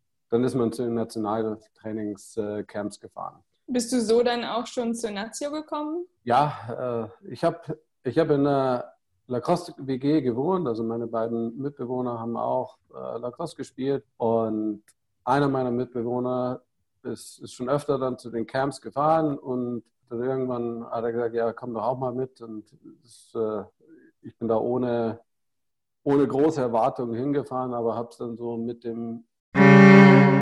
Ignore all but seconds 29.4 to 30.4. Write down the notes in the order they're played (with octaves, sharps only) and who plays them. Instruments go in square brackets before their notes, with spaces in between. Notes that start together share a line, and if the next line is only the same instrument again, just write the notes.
[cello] C#3 G3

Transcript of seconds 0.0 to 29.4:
dann ist man zu den Nationaltrainingscamps gefahren. Bist du so dann auch schon zur Nazio gekommen? Ja, äh, ich habe ich hab in einer Lacrosse-WG gewohnt. Also meine beiden Mitbewohner haben auch äh, Lacrosse gespielt. Und einer meiner Mitbewohner ist, ist schon öfter dann zu den Camps gefahren und dann irgendwann hat er gesagt, ja, komm doch auch mal mit. Und das, äh, ich bin da ohne ohne große Erwartungen hingefahren, aber habe es dann so mit dem